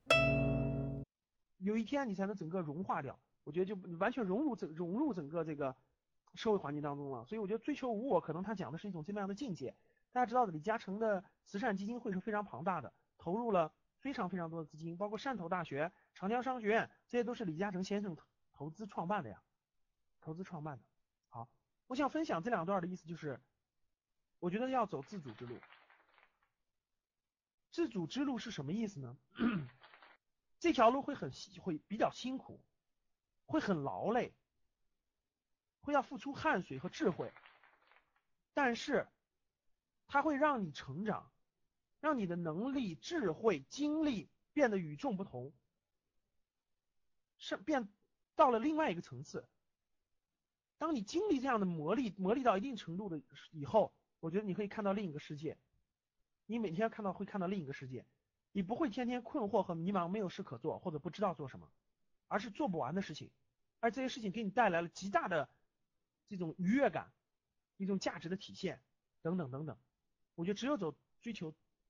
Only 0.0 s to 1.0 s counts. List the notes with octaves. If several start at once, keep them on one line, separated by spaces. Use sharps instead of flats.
A#1 C#3 E5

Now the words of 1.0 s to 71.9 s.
有一天你才能整个融化掉，我觉得就完全融入整融入整个这个社会环境当中了。所以我觉得追求无我，可能他讲的是一种这么样的境界。大家知道的，李嘉诚的慈善基金会是非常庞大的，投入了非常非常多的资金，包括汕头大学、长江商学院，这些都是李嘉诚先生。投资创办的呀，投资创办的。好，我想分享这两段的意思就是，我觉得要走自主之路。自主之路是什么意思呢？这条路会很会比较辛苦，会很劳累，会要付出汗水和智慧，但是它会让你成长，让你的能力、智慧、精力变得与众不同，是变。到了另外一个层次，当你经历这样的磨砺，磨砺到一定程度的以后，我觉得你可以看到另一个世界。你每天看到会看到另一个世界，你不会天天困惑和迷茫，没有事可做或者不知道做什么，而是做不完的事情，而这些事情给你带来了极大的这种愉悦感，一种价值的体现等等等等。我觉得只有走追求